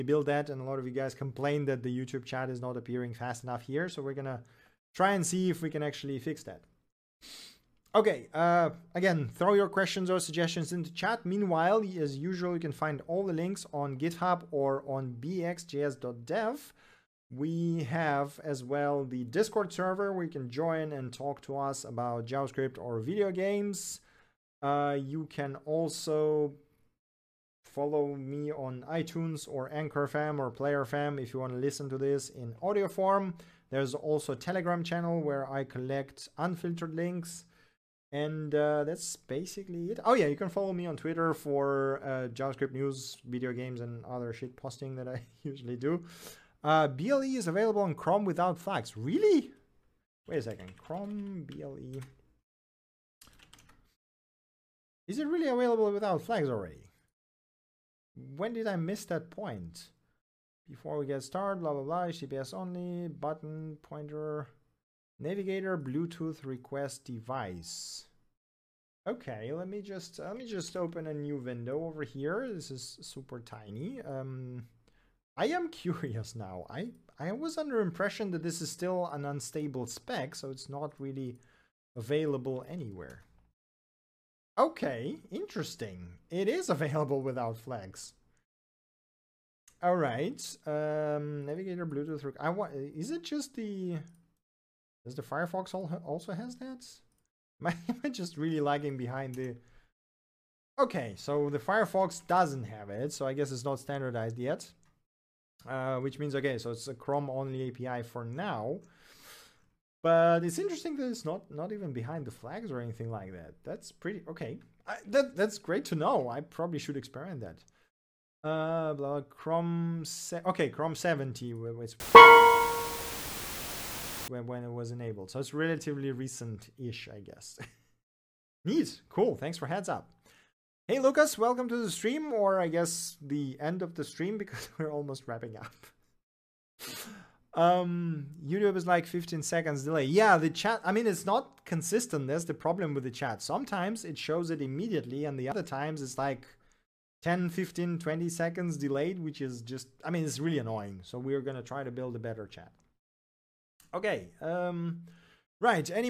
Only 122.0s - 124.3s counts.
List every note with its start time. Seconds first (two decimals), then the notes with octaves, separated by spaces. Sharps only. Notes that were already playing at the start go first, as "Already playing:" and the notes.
122.15 A#4 B5 C#6